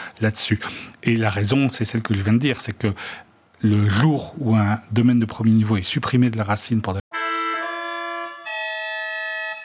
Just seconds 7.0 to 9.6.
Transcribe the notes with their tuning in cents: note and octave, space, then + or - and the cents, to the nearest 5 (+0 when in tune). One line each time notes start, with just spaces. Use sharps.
E4 +0 A4 +15 C5 +0
F4 -45 D5 -30
E5 -45 A5 -20